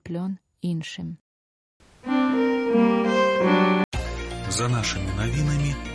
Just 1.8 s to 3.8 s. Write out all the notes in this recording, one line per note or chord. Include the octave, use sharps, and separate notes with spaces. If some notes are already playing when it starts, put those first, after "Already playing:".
C4 D4
A#4
G3 A#3
C5
F#3 G3 D4